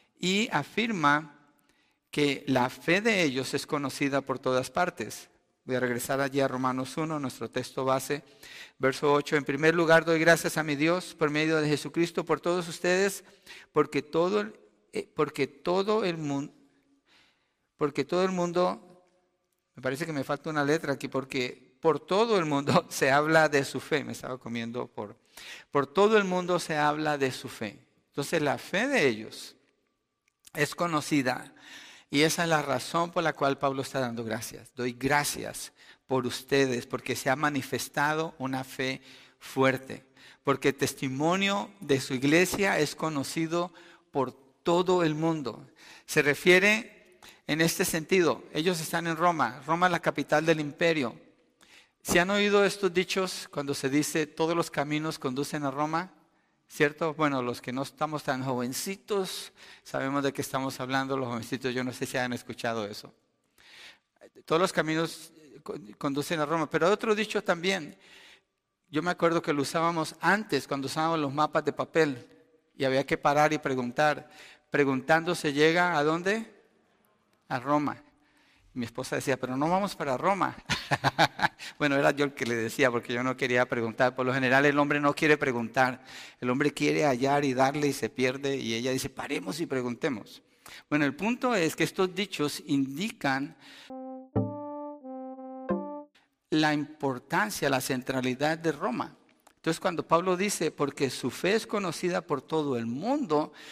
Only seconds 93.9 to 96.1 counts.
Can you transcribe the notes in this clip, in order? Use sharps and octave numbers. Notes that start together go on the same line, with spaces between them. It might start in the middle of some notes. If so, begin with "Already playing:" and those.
Already playing: C4
A2 G3 C4 D4 A4 D5
C4
C4
G3 D4 F4 C5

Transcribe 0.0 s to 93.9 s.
Y afirma que la fe de ellos es conocida por todas partes. Voy a regresar allí a Romanos 1, nuestro texto base, verso 8. En primer lugar, doy gracias a mi Dios por medio de Jesucristo por todos ustedes, porque todo, eh, porque todo el mundo, porque todo el mundo me parece que me falta una letra aquí porque por todo el mundo se habla de su fe. Me estaba comiendo por... Por todo el mundo se habla de su fe. Entonces la fe de ellos es conocida y esa es la razón por la cual Pablo está dando gracias. Doy gracias por ustedes porque se ha manifestado una fe fuerte. Porque el testimonio de su iglesia es conocido por todo el mundo. Se refiere en este sentido. Ellos están en Roma, Roma es la capital del imperio. ¿Se han oído estos dichos cuando se dice todos los caminos conducen a Roma? ¿Cierto? Bueno, los que no estamos tan jovencitos sabemos de qué estamos hablando, los jovencitos yo no sé si han escuchado eso. Todos los caminos conducen a Roma, pero otro dicho también. Yo me acuerdo que lo usábamos antes, cuando usábamos los mapas de papel, y había que parar y preguntar. Preguntando se llega a dónde? a Roma. Mi esposa decía, pero no vamos para Roma. bueno, era yo el que le decía porque yo no quería preguntar. Por lo general el hombre no quiere preguntar. El hombre quiere hallar y darle y se pierde. Y ella dice, paremos y preguntemos. Bueno, el punto es que estos dichos indican